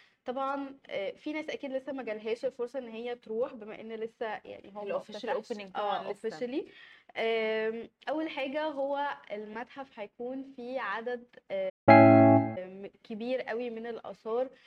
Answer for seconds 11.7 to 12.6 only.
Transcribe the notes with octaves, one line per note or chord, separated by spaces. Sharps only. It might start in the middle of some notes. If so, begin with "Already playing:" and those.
A2 C#4 E5 G5 G#5 C7